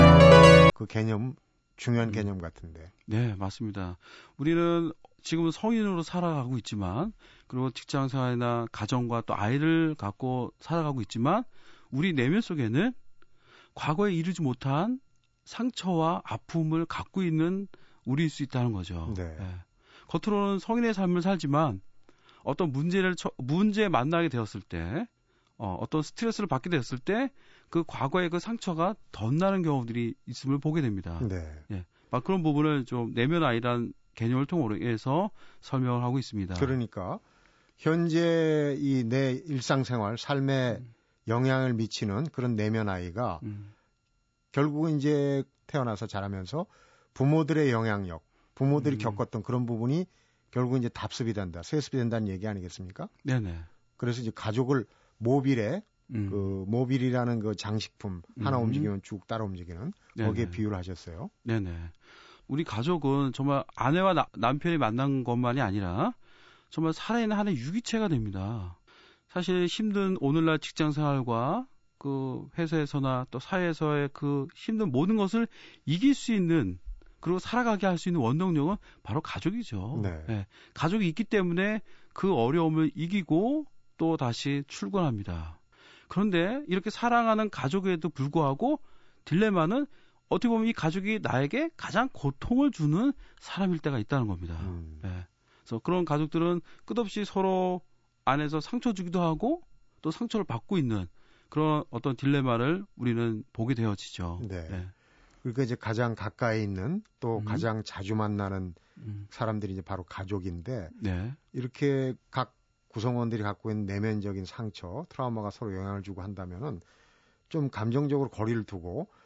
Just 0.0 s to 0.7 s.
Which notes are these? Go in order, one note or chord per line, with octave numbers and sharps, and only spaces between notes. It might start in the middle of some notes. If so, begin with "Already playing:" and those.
Already playing: E2 C#3 E3 D5
C#5
B4
C#5